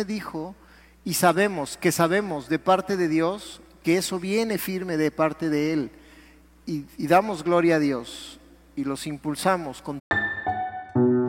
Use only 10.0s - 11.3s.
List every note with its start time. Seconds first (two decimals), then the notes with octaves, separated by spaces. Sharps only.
10.11 A6
10.47 F#5
10.95 B2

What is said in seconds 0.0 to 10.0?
dijo, y sabemos que sabemos de parte de Dios que eso viene firme de parte de Él. Y, y damos gloria a Dios y los impulsamos con